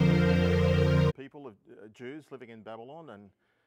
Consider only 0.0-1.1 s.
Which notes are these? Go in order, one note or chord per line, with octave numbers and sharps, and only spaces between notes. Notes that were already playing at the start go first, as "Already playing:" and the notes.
Already playing: F2 D3 F3 A#4 C5
A#4
A#4